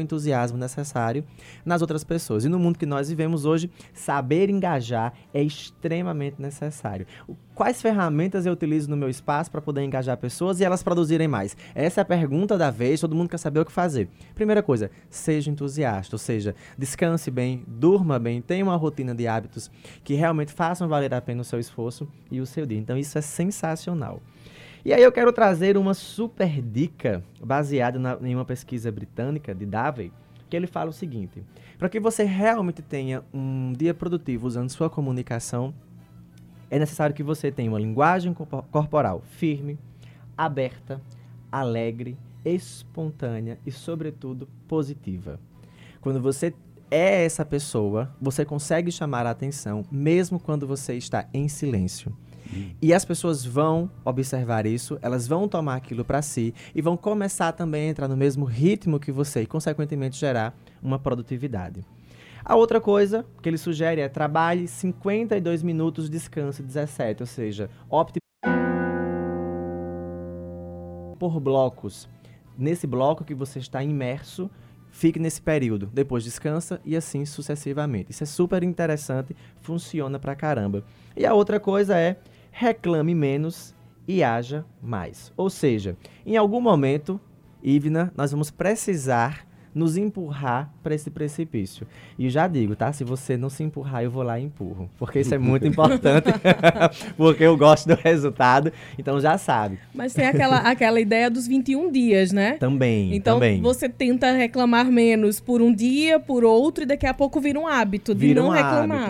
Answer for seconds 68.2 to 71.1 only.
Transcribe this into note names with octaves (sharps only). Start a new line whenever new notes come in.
F2 B3 B4 F#5 G#5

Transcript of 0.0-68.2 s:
o entusiasmo necessário nas outras pessoas. E no mundo que nós vivemos hoje, saber engajar é extremamente necessário. Quais ferramentas ferramentas eu utilizo no meu espaço para poder engajar pessoas e elas produzirem mais? Essa é a pergunta da vez, todo mundo quer saber o que fazer. Primeira coisa, seja entusiasta, ou seja, descanse bem, durma bem, tenha uma rotina de hábitos que realmente façam valer a pena o seu esforço e o seu dia. Então isso é sensacional. E aí eu quero trazer uma super dica baseada na, em uma pesquisa britânica de Davey, que ele fala o seguinte: para que você realmente tenha um dia produtivo usando sua comunicação, é necessário que você tenha uma linguagem corporal firme, aberta, alegre, espontânea e, sobretudo, positiva. Quando você é essa pessoa, você consegue chamar a atenção, mesmo quando você está em silêncio. Hum. E as pessoas vão observar isso, elas vão tomar aquilo para si e vão começar também a entrar no mesmo ritmo que você e, consequentemente, gerar uma produtividade. A outra coisa que ele sugere é trabalhe 52 minutos, descanse 17, ou seja, opte